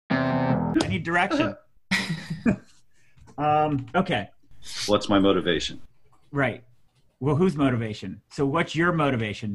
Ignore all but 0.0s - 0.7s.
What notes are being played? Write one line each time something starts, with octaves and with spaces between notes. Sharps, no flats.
E2 C3
E2
E1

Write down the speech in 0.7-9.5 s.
I need direction. um. Okay. What's my motivation? Right. Well, whose motivation? So, what's your motivation?